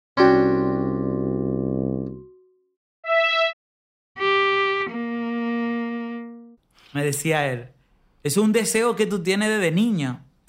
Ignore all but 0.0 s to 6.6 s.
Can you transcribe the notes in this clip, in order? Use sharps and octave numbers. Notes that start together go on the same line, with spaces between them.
C2 C#4 D4 F#4 G5 C6
E5
G4
A#3